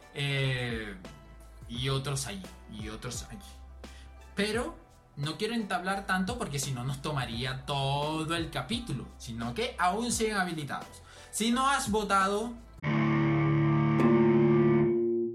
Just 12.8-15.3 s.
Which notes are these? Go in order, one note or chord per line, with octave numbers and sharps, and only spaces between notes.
D2 A2
A#2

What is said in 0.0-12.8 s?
eh, y otros allí, y otros allí. Pero no quiero entablar tanto porque si no nos tomaría todo el capítulo, sino que aún siguen habilitados. Si no has votado